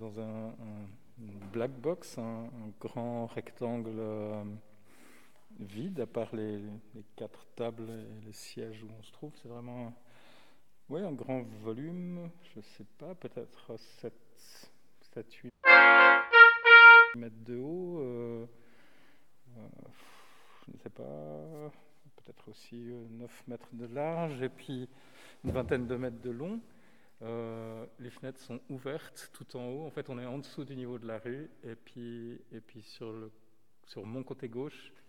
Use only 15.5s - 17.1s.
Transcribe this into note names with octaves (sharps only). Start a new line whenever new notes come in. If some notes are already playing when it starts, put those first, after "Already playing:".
A#3 C#4 F4 C5
C5
A#4
A#4